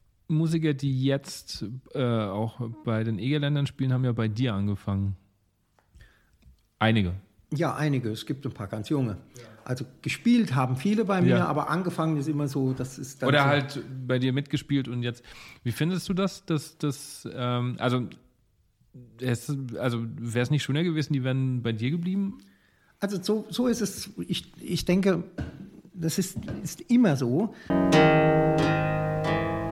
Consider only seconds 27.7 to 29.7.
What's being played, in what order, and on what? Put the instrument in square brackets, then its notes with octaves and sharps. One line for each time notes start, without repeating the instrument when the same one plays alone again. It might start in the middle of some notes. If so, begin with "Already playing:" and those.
Already playing: [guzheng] F#2 E3 D#4
E2 D#3
G#2 D#3
G#2 E3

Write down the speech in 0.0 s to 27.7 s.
Musiker, die jetzt äh, auch bei den Egerländern spielen, haben ja bei dir angefangen. Einige. Ja, einige. Es gibt ein paar ganz junge. Also gespielt haben viele bei mir, ja. aber angefangen ist immer so, das ist. Oder so halt bei dir mitgespielt und jetzt. Wie findest du das? Dass, dass, ähm, also, es, also wäre es nicht schöner gewesen, die wären bei dir geblieben? Also so, so ist es. Ich, ich denke, das ist, ist immer so,